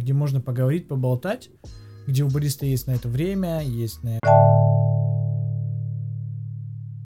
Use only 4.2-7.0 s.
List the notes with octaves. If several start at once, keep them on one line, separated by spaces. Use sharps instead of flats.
A2 D3 D5 E5 G5 A5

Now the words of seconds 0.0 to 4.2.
где можно поговорить, поболтать, где у бариста есть на это время, есть на